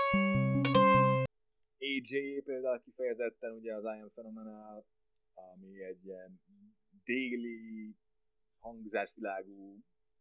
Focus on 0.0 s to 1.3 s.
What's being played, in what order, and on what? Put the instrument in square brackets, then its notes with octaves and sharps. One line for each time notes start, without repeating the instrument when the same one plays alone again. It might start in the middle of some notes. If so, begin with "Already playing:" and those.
Already playing: [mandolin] C#5
[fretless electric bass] G3
C3
C#4
[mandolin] C#5
[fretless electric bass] G3 [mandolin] C5
[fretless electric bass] C3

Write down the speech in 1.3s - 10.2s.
AJ például kifejezetten ugye az I Am Phenomenal ami egy ilyen déli hangzásvilágú